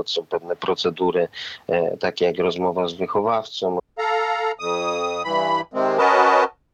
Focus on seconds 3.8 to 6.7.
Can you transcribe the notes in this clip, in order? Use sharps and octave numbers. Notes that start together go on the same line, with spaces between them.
A4 F5 A#5
F2 D#6
G2 E3 B5
C3 D#3 G#3 C4
C#4 F#4 A#4 B4 D#5 A5